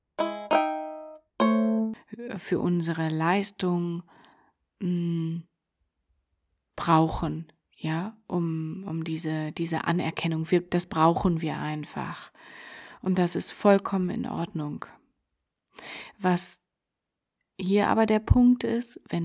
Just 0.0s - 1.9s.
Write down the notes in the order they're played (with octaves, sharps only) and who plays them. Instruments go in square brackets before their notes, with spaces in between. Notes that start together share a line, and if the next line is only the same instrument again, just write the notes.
[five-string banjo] G#3 E4
D#4 E5 G5
[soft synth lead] A3 [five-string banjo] C5 C#5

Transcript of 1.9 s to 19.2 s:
äh, für unsere Leistung mh, mm, brauchen, ja, um, um diese, diese Anerkennung. Wir, das brauchen wir einfach. Und das ist vollkommen in Ordnung. Was hier aber der Punkt ist, wenn